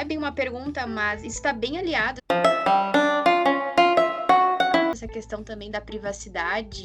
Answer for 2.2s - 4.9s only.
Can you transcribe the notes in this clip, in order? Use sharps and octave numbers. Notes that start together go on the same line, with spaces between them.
F3
E5
G3
D4
F4
C#4
F4
E5
F#4
F#5
E4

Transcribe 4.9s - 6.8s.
essa questão também da privacidade